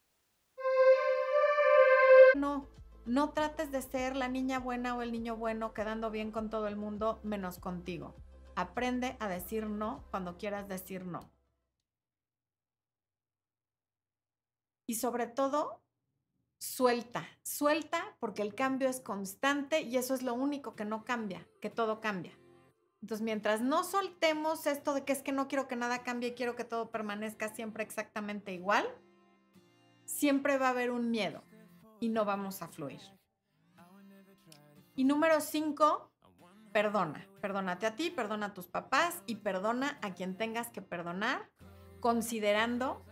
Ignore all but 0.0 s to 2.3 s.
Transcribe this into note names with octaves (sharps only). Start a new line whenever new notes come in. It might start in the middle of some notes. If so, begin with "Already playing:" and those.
C5
D5
D5
C5
C5